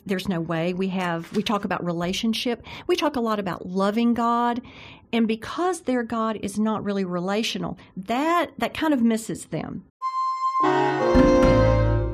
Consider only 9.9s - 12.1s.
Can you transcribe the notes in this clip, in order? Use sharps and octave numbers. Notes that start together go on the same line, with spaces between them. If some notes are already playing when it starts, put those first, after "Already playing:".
C6
C#3 D#4 F#4
A#2 C5
C4 D4
A1 D#4